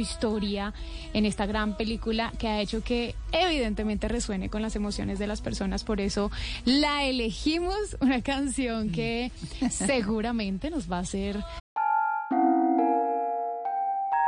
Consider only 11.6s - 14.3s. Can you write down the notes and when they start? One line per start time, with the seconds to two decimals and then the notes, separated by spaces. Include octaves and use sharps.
11.76 G#5 A5 F6
12.31 C4 C#4 E4 F5 F#5
12.78 A#4 F5 G#5
13.65 G5
14.12 G5 A#5 G#6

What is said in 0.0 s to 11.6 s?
historia en esta gran película que ha hecho que evidentemente resuene con las emociones de las personas. Por eso la elegimos, una canción que seguramente nos va a hacer